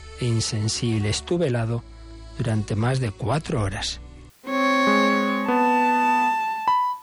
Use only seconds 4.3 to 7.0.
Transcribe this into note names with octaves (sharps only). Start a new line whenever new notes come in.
C4 C#5
G#3
B3 A5
B5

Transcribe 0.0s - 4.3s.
e insensible. Estuve helado durante más de cuatro horas.